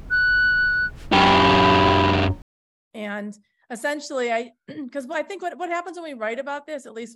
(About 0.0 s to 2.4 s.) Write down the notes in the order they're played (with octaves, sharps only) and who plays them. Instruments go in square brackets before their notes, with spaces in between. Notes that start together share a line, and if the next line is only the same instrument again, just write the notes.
[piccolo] F#6
[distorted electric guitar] F#2 G4 [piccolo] B5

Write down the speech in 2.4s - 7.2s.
and essentially, I because I think what, what happens when we write about this, at least